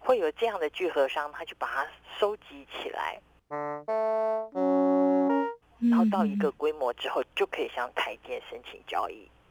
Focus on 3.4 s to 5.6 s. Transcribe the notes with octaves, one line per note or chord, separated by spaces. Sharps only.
D3
A3
F#3 C#4
A#4